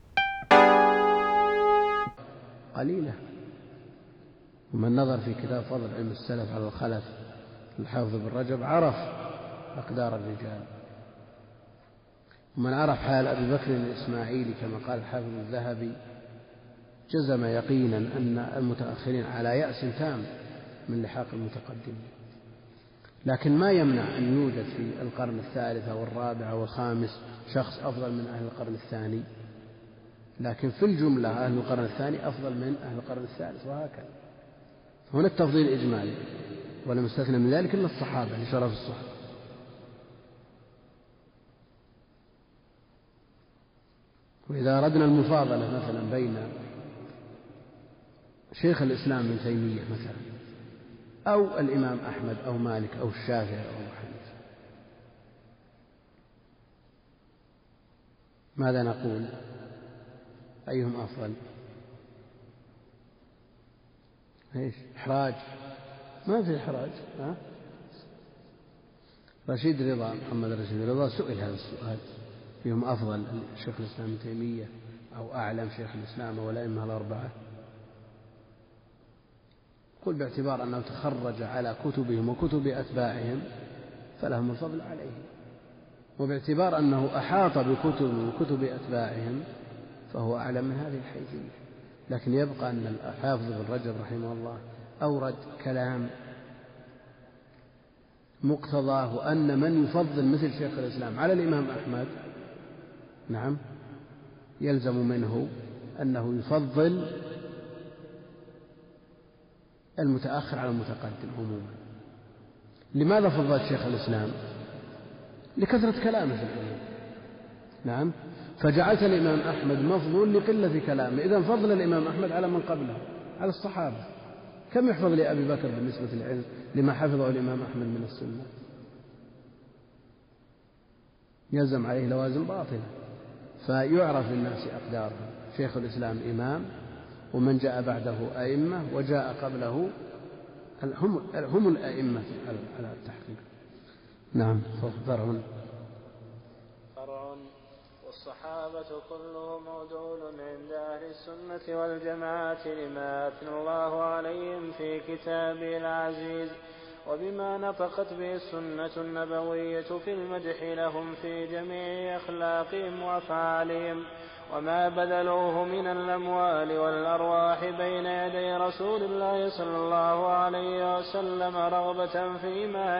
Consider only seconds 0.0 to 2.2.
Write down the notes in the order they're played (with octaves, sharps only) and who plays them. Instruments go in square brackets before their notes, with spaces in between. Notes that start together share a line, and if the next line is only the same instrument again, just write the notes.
[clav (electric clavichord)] G5
[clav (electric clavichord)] G3 B3 D4 [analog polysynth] G#4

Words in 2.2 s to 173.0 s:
قليلة. ومن نظر في كتاب فضل علم السلف على الخلف الحافظ بن رجب عرف أقدار الرجال. ومن عرف حال أبي بكر الإسماعيلي كما قال الحافظ الذهبي جزم يقينا أن المتأخرين على يأس تام من لحاق المتقدمين. لكن ما يمنع أن يوجد في القرن الثالث أو الرابع أو الخامس شخص أفضل من أهل القرن الثاني. لكن في الجملة أهل القرن الثاني أفضل من أهل القرن الثالث وهكذا. هنا التفضيل إجمالي ولم يستثنى من ذلك إلا الصحابة لشرف الصحبة وإذا أردنا المفاضلة مثلا بين شيخ الإسلام ابن تيمية مثلا أو الإمام أحمد أو مالك أو الشافعي أو حنيفة ماذا نقول؟ أيهم أفضل؟ إيش؟ إحراج. ما في إحراج ها؟ رشيد رضا محمد رشيد رضا سئل هذا السؤال. فيهم أفضل شيخ الإسلام ابن تيمية أو أعلم شيخ الإسلام والأئمة الأربعة؟ قل باعتبار أنه تخرج على كتبهم وكتب أتباعهم فلهم الفضل عليهم. وباعتبار أنه أحاط بكتب وكتب أتباعهم فهو أعلم من هذه الحيثية. لكن يبقى أن الحافظ بن رجب رحمه الله أورد كلام مقتضاه أن من يفضل مثل شيخ الإسلام على الإمام أحمد نعم يلزم منه أنه يفضل المتأخر على المتقدم عموما. لماذا فضل شيخ الإسلام؟ لكثرة كلامه في العلم نعم. فجعلت الإمام أحمد مفضول لقلة كلامه. إذا فضل الإمام أحمد على من قبله على الصحابة. كم يحفظ لأبي بكر بالنسبة للعلم لما حفظه الإمام أحمد من السنة؟ يلزم عليه لوازم باطلة. فيعرف للناس أقدارهم شيخ الإسلام إمام ومن جاء بعده أئمة وجاء قبله هم هم الأئمة على التحقيق؟ نعم فرع فرع والصحابة كلهم عدول عند أهل السنة والجماعة لما أثنى الله عليهم في كتابه العزيز. وبما نطقت به السنة النبوية في المدح لهم في جميع أخلاقهم وأفعالهم وما بذلوه من الأموال والأرواح بين يدي رسول الله صلى الله عليه وسلم رغبة فيما